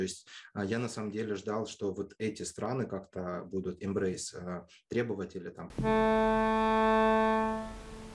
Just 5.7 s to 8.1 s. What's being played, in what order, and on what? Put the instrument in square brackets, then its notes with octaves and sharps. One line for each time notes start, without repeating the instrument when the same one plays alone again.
[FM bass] F1 [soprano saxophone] A3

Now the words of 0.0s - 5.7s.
есть я на самом деле ждал, что вот эти страны как-то будут embrace, требовать или там,